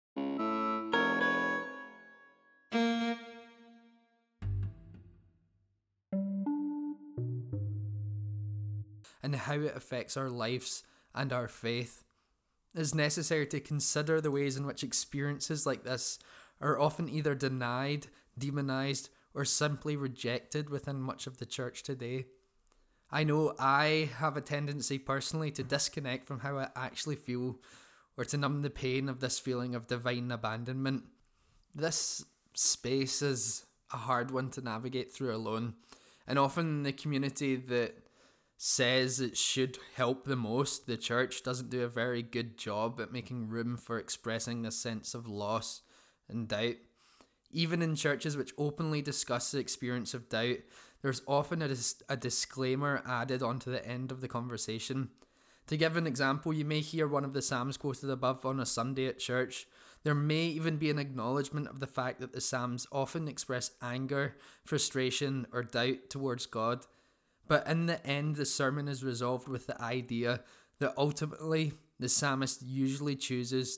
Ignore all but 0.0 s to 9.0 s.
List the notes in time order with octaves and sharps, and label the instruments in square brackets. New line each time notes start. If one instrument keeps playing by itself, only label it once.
[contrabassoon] C#2
[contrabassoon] A2 [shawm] E5
[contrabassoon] F1 [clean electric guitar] A#4 [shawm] C#5
[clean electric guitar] B4 [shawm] C#5
[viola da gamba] A#3
[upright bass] G1
E3
F2
[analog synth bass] G3
D4
B2
G#2